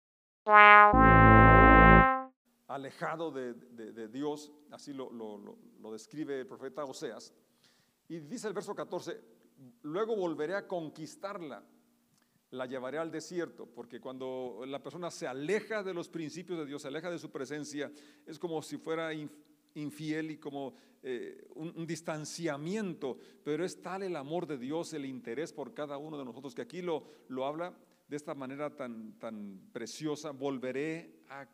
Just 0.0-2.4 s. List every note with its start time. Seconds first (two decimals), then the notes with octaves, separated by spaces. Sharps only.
0.48 G#3
0.93 A1 C4